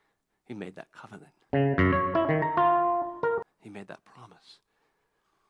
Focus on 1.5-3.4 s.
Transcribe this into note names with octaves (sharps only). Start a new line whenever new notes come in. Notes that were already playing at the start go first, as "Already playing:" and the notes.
C#3
F#2
C#5
E4
D#3
A#5
F4
A#4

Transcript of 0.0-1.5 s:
He made that covenant,